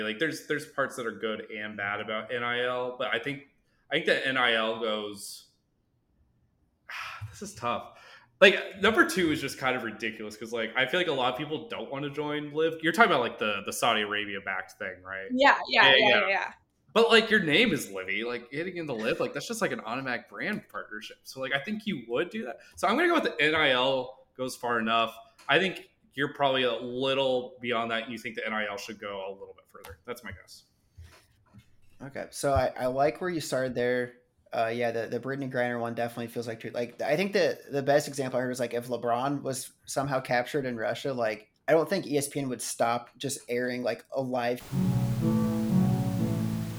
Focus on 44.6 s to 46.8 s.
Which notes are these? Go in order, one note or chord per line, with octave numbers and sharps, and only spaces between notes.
B1 A2 C#3 F#3
E3 A3
B1 A2 C#3 F#3
E3 A3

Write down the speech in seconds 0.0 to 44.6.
Like there's there's parts that are good and bad about NIL, but I think I think that NIL goes. This is tough like number two is just kind of ridiculous because like I feel like a lot of people don't want to join LIV. You're talking about like the the Saudi Arabia backed thing, right? Yeah, yeah, yeah, yeah. yeah. But like your name is Livi, like hitting in the LIV, like that's just like an automatic brand partnership. So like I think you would do that. So I'm gonna go with the NIL goes far enough. I think you're probably a little beyond that. You think the NIL should go a little bit further. That's my guess. Okay, so I, I like where you started there uh, yeah, the the Brittney Griner one definitely feels like truth. Like I think the the best example I heard was like if LeBron was somehow captured in Russia, like I don't think ESPN would stop just airing like a live